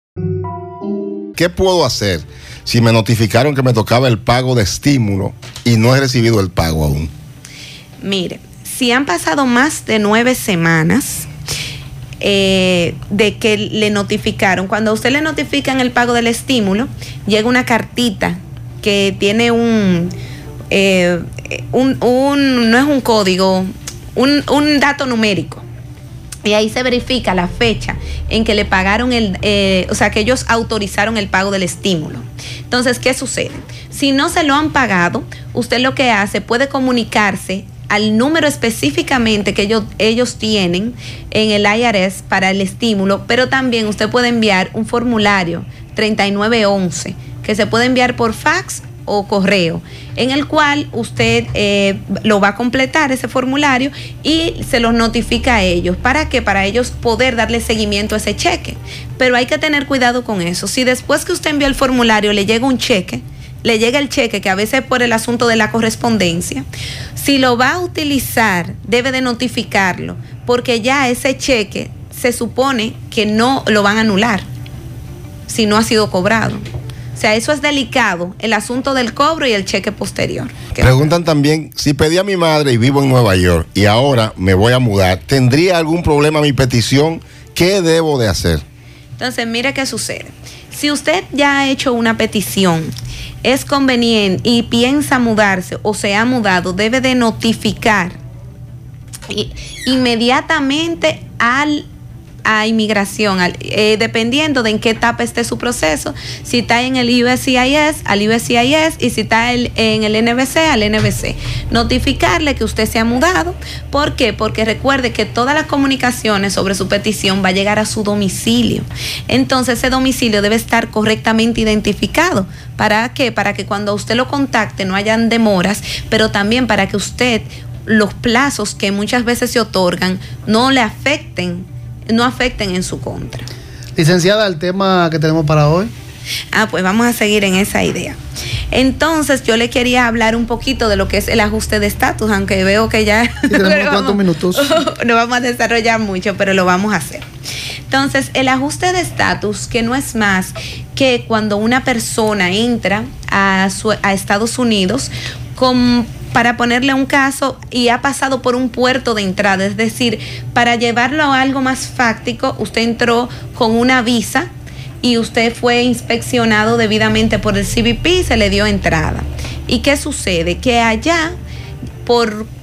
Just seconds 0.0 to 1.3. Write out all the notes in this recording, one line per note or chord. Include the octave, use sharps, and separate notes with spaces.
G2 D#3 F3 F#4
F3 F5 B5
G#3 D#4 E4 G4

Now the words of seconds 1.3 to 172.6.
¿qué puedo hacer si me notificaron que me tocaba el pago de estímulo y no he recibido el pago aún? Mire, si han pasado más de nueve semanas eh, de que le notificaron, cuando a usted le notifican el pago del estímulo, llega una cartita que tiene un, eh, un, un- no es un código, un, un dato numérico. Y ahí se verifica la fecha en que le pagaron el, eh, o sea, que ellos autorizaron el pago del estímulo. Entonces, ¿qué sucede? Si no se lo han pagado, usted lo que hace puede comunicarse al número específicamente que ellos, ellos tienen en el IRS para el estímulo, pero también usted puede enviar un formulario 3911 que se puede enviar por fax o correo, en el cual usted eh, lo va a completar ese formulario y se los notifica a ellos. ¿Para qué? Para ellos poder darle seguimiento a ese cheque. Pero hay que tener cuidado con eso. Si después que usted envió el formulario le llega un cheque, le llega el cheque, que a veces por el asunto de la correspondencia, si lo va a utilizar, debe de notificarlo, porque ya ese cheque se supone que no lo van a anular si no ha sido cobrado. O sea, eso es delicado, el asunto del cobro y el cheque posterior. Preguntan también, si pedí a mi madre y vivo en Nueva York y ahora me voy a mudar, ¿tendría algún problema mi petición? ¿Qué debo de hacer? Entonces, mire qué sucede. Si usted ya ha hecho una petición, es conveniente y piensa mudarse o se ha mudado, debe de notificar inmediatamente al a inmigración, al- eh, dependiendo de en qué etapa esté su proceso, si está en el USCIS, al USCIS, y si está en el NBC, al NBC. Notificarle que usted se ha mudado. ¿Por qué? Porque recuerde que todas las comunicaciones sobre su petición va a llegar a su domicilio. Entonces ese domicilio debe estar correctamente identificado. ¿Para qué? Para que cuando usted lo contacte no hayan demoras, pero también para que usted los plazos que muchas veces se otorgan no le afecten no afecten en su contra. Licenciada, el tema que tenemos para hoy. Ah, pues vamos a seguir en esa idea. Entonces, yo le quería hablar un poquito de lo que es el ajuste de estatus, aunque veo que ya tenemos pero unos cuantos minutos. no vamos a desarrollar mucho, pero lo vamos a hacer. Entonces, el ajuste de estatus, que no es más que cuando una persona entra a, su- a Estados Unidos con para ponerle un caso y ha pasado por un puerto de entrada, es decir, para llevarlo a algo más fáctico, usted entró con una visa y usted fue inspeccionado debidamente por el CBP y se le dio entrada. ¿Y qué sucede? Que allá, por